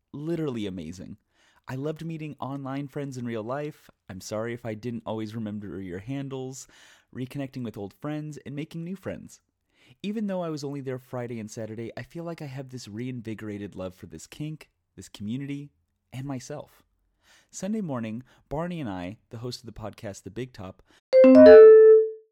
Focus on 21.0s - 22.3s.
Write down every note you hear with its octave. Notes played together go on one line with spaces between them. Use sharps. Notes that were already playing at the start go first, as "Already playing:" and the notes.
C5
C4
D#5
A4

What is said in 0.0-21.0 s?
literally amazing. I loved meeting online friends in real life. I'm sorry if I didn't always remember your handles, reconnecting with old friends, and making new friends. Even though I was only there Friday and Saturday, I feel like I have this reinvigorated love for this kink, this community, and myself. Sunday morning, Barney and I, the host of the podcast The Big Top,